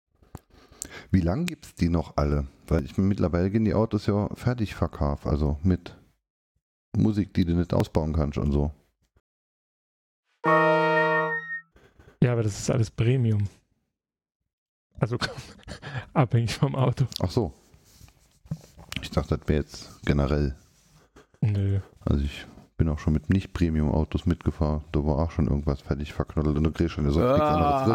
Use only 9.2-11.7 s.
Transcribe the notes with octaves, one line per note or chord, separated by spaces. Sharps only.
E3 A#4 D#5 C#6 E6 A#6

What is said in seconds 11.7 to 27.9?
Ja, aber das ist alles Premium. Also abhängig vom Auto. Ach so. Ich dachte, das wäre jetzt generell. Nö. Also ich bin auch schon mit Nicht-Premium-Autos mitgefahren. Da war auch schon irgendwas fertig verknottelt und du kriegst schon so nichts anderes drin.